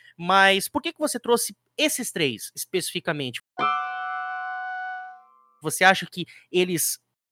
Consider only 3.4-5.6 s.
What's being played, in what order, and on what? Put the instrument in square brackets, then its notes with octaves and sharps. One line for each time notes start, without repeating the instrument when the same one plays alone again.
[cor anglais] F#5 [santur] C6 D6 E6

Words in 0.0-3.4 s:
mas por que, que você trouxe esses três especificamente?